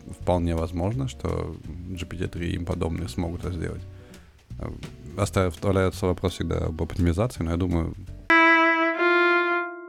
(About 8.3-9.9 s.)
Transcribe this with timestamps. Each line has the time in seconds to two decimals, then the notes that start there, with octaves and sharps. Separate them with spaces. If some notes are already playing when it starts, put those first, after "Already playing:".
Already playing: E4
8.96 F4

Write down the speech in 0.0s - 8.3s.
вполне возможно, что GPT-3 и им подобные смогут это сделать оставляется вопрос всегда об оптимизации, но я думаю,